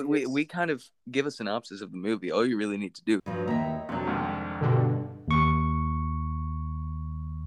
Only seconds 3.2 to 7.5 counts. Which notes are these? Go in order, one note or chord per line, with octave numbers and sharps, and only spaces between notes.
G2 F3 F#3
D#2 E5 A#5
F2 C3 F#3 D4
C2 G#2 D#3
G2 B2 D3
D#2 C#6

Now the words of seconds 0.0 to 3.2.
we we kind of give a synopsis of the movie. All you really need to do